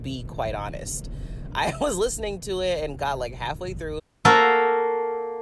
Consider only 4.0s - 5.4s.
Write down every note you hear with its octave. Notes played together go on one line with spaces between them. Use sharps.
A#3 F#4 A4 A#4 F5